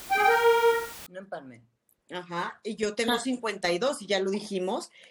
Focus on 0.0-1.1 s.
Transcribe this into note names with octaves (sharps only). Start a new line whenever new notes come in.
G5
G#4
G5
A#4